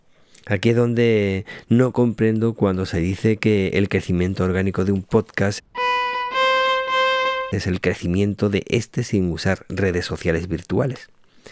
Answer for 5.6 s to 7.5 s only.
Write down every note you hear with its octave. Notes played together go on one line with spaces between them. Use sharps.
B4
C5
C5